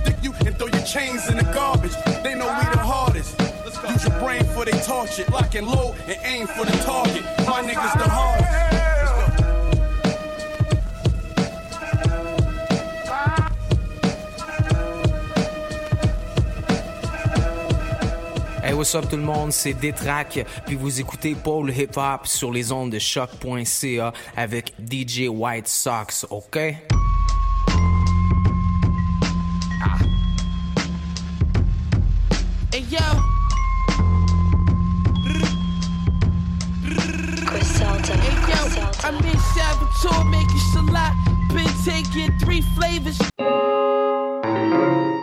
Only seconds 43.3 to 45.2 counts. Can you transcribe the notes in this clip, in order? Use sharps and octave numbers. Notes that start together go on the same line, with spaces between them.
C4 G#4 C#5
A2 A#5
E4 G4
C#3 F3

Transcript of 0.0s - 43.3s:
Stick you and throw your chains in the garbage. They know we the hardest. Use your brain for they torch it. Lock and load and aim for the target. My niggas the hardest. Hey, what's up tout le monde, c'est Détrac, puis vous écoutez Paul Hip Hop sur les ondes de choc.ca avec DJ White Sox, ok? Been taking three flavors.